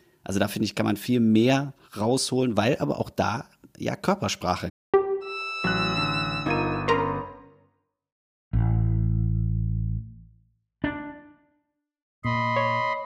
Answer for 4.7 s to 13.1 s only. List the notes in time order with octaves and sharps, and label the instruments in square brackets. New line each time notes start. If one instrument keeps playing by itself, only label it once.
[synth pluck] G4
[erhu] E6
[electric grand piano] A1 F#6 [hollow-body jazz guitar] F#3
[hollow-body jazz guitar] D3
[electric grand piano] G1 G#6 D#7 [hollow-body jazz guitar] D#4 F4 A#4
[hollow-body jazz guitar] C#4 B4 [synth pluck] A#4 A#5 C6
[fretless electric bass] A1
D4
[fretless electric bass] A#2 [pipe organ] D#5 B5 C6
[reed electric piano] C#5